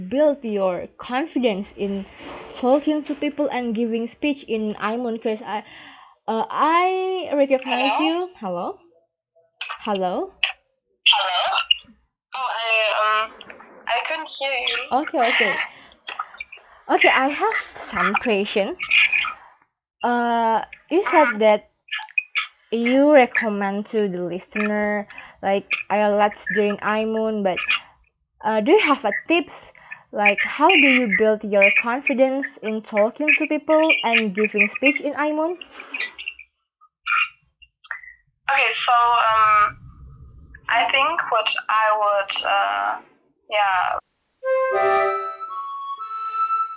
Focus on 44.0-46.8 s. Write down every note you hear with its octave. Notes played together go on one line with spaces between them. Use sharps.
C5
G4 D5 E5 D#6
E6
C#6
E6